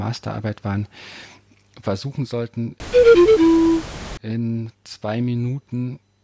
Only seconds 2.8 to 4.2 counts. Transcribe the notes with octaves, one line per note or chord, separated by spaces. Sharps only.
B4
A#4
F4
A4
E4